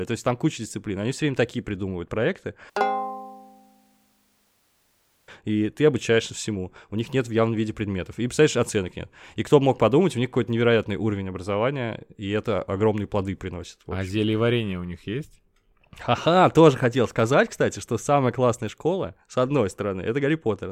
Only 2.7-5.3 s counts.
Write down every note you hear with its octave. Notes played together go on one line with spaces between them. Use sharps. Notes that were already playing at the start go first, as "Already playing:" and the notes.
G#3 C4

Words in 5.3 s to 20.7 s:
и ты обучаешься всему. У них нет в явном виде предметов. И, представляешь, оценок нет. И кто мог подумать, у них какой-то невероятный уровень образования, и это огромные плоды приносит. А зелье варенье у них есть? Ха-ха, тоже хотел сказать, кстати, что самая классная школа, с одной стороны, это Гарри Поттер,